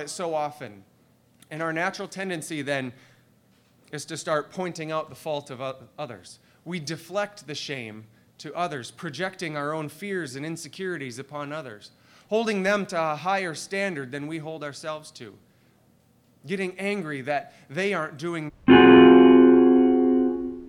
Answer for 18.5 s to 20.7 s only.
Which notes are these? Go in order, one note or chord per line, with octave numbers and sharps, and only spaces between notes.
C4 F4 F#4 G#4